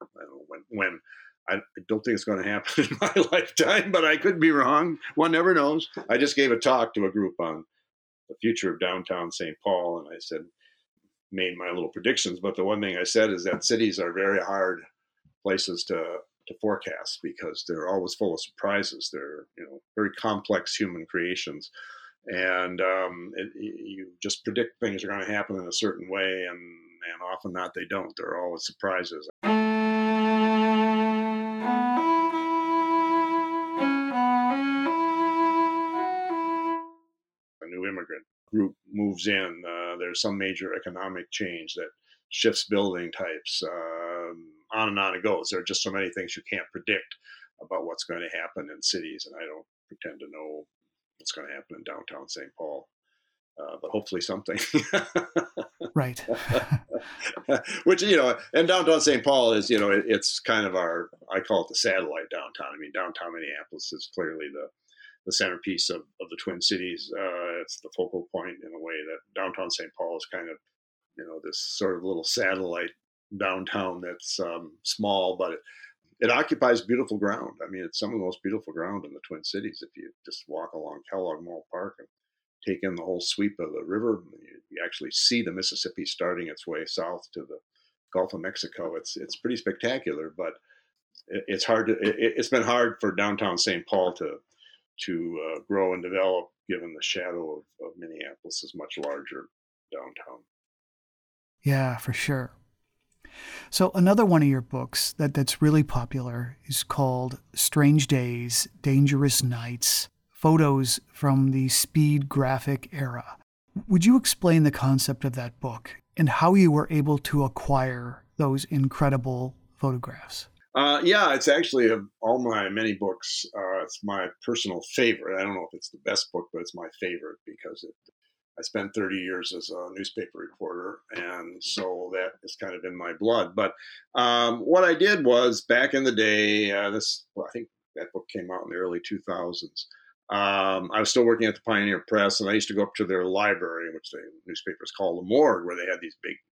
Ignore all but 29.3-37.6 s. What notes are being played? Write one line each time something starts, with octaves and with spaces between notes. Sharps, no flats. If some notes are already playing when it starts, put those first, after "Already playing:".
A3
B3
E4
E4
C#4
B3
C#4
E4
F#4
E4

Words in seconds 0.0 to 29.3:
I don't know when when I don't think it's going to happen in my lifetime, but I could be wrong. One never knows. I just gave a talk to a group on the future of downtown St. Paul, and I said made my little predictions. But the one thing I said is that cities are very hard places to to forecast because they're always full of surprises. They're you know very complex human creations, and um, it, you just predict things are going to happen in a certain way, and and often not they don't. There are always surprises.